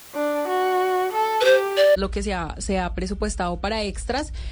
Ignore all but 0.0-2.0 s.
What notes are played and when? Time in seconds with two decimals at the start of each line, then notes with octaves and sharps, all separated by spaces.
0.15 D4
0.48 F#4
1.12 A4
1.41 B4
1.45 G4 C5
1.77 D5